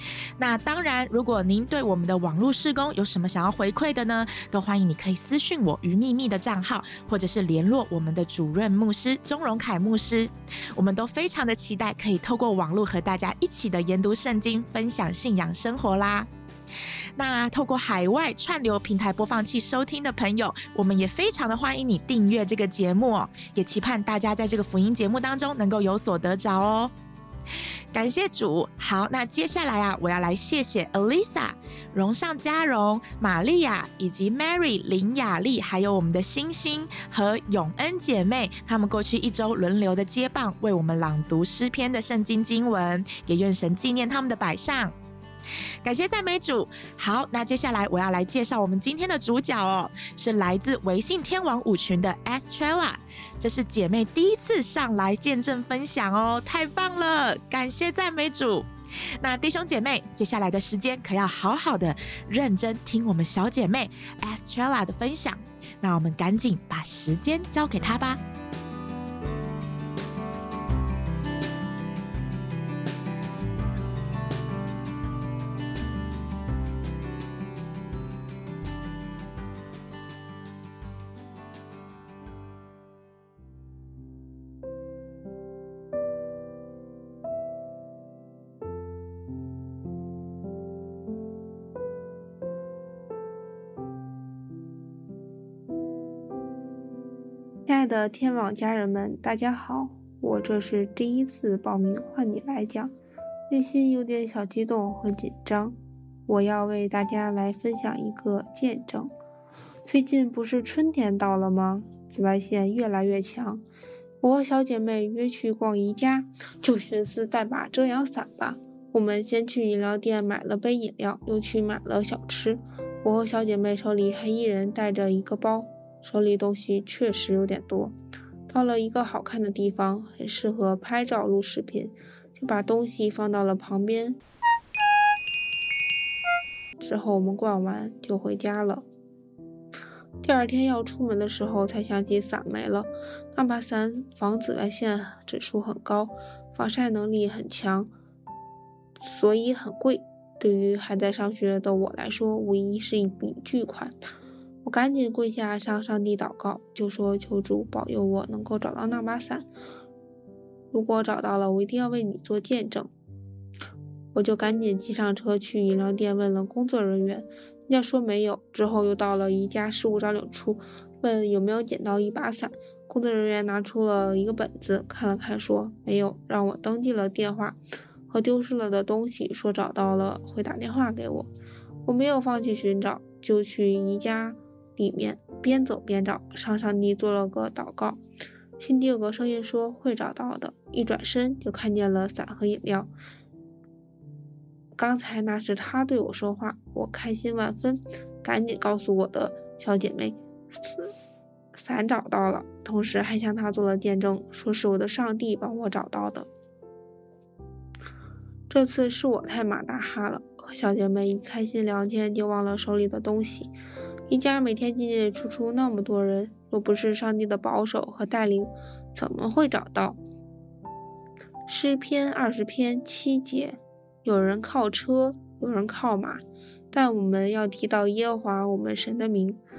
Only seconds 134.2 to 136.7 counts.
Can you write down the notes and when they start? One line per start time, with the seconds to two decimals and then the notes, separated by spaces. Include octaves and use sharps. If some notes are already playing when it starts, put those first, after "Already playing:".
134.43 A#5
134.75 D#7
134.80 G#5 F7
135.17 D#7
135.27 F7
135.34 D#7
135.53 F7
135.62 D#7
135.71 C#7
135.80 D#7
135.90 F7
136.26 F5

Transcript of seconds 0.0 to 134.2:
那当然，如果您对我们的网络事工有什么想要回馈的呢，都欢迎你可以私讯我于秘密的账号，或者是联络我们的主任牧师钟荣凯牧师。我们都非常的期待可以透过网络和大家一起的研读圣经，分享信仰生活啦。那透过海外串流平台播放器收听的朋友，我们也非常的欢迎你订阅这个节目哦，也期盼大家在这个福音节目当中能够有所得着哦。感谢主，好，那接下来啊，我要来谢谢 Alisa、荣尚嘉荣、玛利亚以及 Mary 林雅丽，还有我们的星星和永恩姐妹，他们过去一周轮流的接棒，为我们朗读诗篇的圣经经文，也愿神纪念他们的摆上。感谢赞美主。好，那接下来我要来介绍我们今天的主角哦，是来自微信天王舞群的 Estrella。这是姐妹第一次上来见证分享哦，太棒了！感谢赞美主。那弟兄姐妹，接下来的时间可要好好的认真听我们小姐妹 Estrella 的分享。那我们赶紧把时间交给她吧。的天网家人们，大家好！我这是第一次报名换你来讲，内心有点小激动和紧张。我要为大家来分享一个见证。最近不是春天到了吗？紫外线越来越强，我和小姐妹约去逛宜家，就寻思带把遮阳伞吧。我们先去饮料店买了杯饮料，又去买了小吃。我和小姐妹手里还一人带着一个包，手里东西确实有点多。到了一个好看的地方，很适合拍照录视频，就把东西放到了旁边。